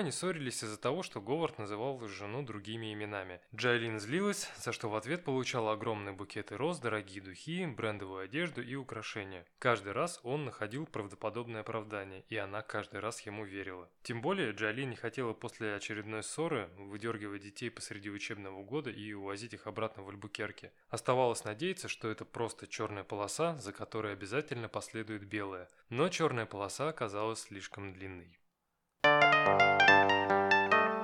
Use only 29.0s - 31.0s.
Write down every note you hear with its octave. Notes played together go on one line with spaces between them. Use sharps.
D3 D5
F5
D#5
G2
F5
G5
G2 A5
A#5
G3
A5
A3 D#5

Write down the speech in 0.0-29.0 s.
они ссорились из-за того, что Говард называл жену другими именами. Джайлин злилась, за что в ответ получала огромные букеты роз, дорогие духи, брендовую одежду и украшения. Каждый раз он находил правдоподобное оправдание, и она каждый раз ему верила. Тем более Джайлин не хотела после очередной ссоры выдергивать детей посреди учебного года и увозить их обратно в Альбукерке. Оставалось надеяться, что это просто черная полоса, за которой обязательно последует белая. Но черная полоса оказалась слишком длинной.